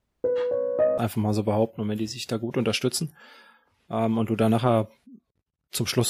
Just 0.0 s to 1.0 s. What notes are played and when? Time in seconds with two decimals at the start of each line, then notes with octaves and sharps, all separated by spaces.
0.24 B4
0.51 C#5
0.79 D#5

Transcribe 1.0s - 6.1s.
einfach mal so behaupten, und wenn die sich da gut unterstützen ähm, und du da nachher zum Schluss